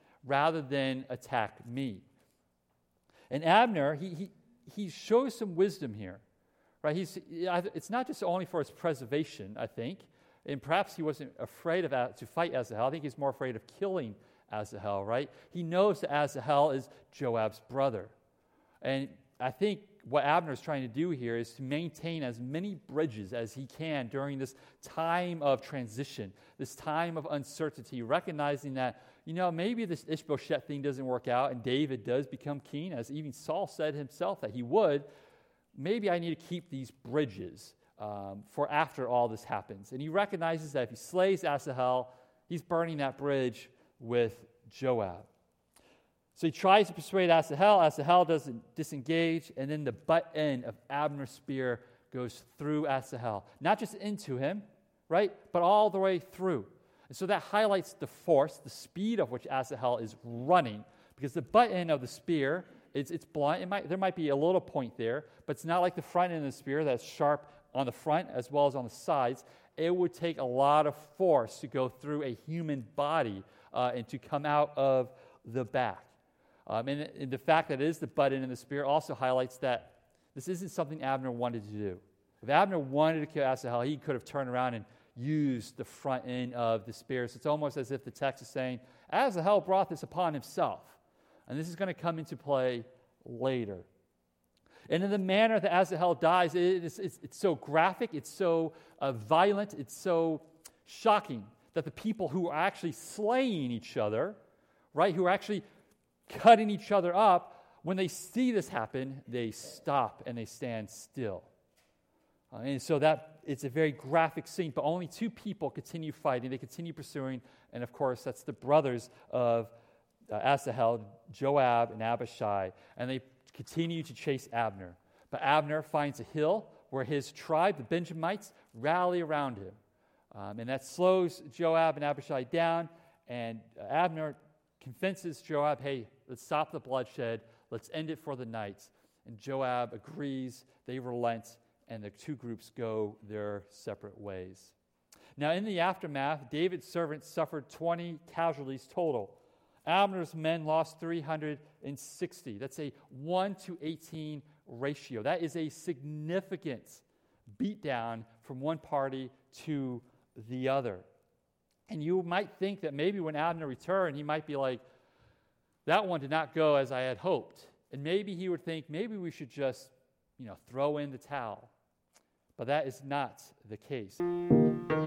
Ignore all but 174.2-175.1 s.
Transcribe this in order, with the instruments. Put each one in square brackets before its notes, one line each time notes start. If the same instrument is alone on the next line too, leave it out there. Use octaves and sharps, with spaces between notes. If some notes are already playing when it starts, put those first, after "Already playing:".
Already playing: [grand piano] F3
[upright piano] D#3 A#3 D#4 G4
[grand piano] D#3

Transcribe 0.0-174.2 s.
rather than attack me. And Abner, he, he, he shows some wisdom here. Right? He's, it's not just only for his preservation, I think. And perhaps he wasn't afraid of to fight Asahel. I think he's more afraid of killing Asahel, right? He knows that Asahel is Joab's brother. And I think what Abner is trying to do here is to maintain as many bridges as he can during this time of transition, this time of uncertainty, recognizing that, you know, maybe this Ishbosheth thing doesn't work out and David does become king, as even Saul said himself that he would. Maybe I need to keep these bridges um, for after all this happens. And he recognizes that if he slays Asahel, he's burning that bridge with Joab. So he tries to persuade Asahel. Asahel doesn't disengage, and then the butt end of Abner's spear goes through Asahel. Not just into him, right, but all the way through. And so that highlights the force, the speed of which Asahel is running, because the butt end of the spear, it's, it's blunt. It might, there might be a little point there, but it's not like the front end of the spear that's sharp on the front as well as on the sides. It would take a lot of force to go through a human body uh, and to come out of the back. Um, and, and, the fact that it is the butt end of the spear also highlights that this isn't something Abner wanted to do. If Abner wanted to kill Asahel, he could have turned around and used the front end of the. So it's almost as if the text is saying, Asahel brought this upon himself. And this is going to come into play later. And in the manner that Asahel dies, it is, it's, it's, so graphic, it's so uh, violent, it's so shocking that the people who are actually slaying each other, right, who are actually cutting each other up, when they see this happen, they stop and they stand still. Uh, and so that it's a very graphic scene, but only two people continue fighting. They continue pursuing, and of course, that's the brothers of uh, Asahel, Joab, and Abishai, and they continue to chase Abner. But Abner finds a hill where his tribe, the Benjamites, rally around him. Um, and that slows Joab and Abishai down, and uh, Abner convinces Joab, hey, let's stop the bloodshed, let's end it for the night. And Joab agrees, they relent, and the two groups go their separate ways. Now, in the aftermath, David's servants suffered 20 casualties total. Abner's men lost 360. That's a 1 to 18 ratio. That is a significant beatdown from one party to the other. And you might think that maybe when Abner returned, he might be like, that one did not go as I had hoped. And maybe he would think, maybe we should just, you know, throw in the towel. But that is not the case.